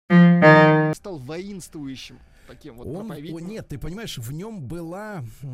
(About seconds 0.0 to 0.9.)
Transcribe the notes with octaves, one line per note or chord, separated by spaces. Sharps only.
F3
D#3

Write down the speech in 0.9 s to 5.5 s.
стал воинствующим таким вот он, о, проповедником? нет, ты понимаешь, в нем была,